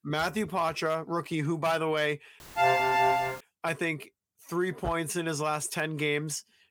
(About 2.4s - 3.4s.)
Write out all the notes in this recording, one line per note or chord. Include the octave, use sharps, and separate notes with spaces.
C3 F5 A5
C3
C3
C3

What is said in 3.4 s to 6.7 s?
I think three points in his last 10 games.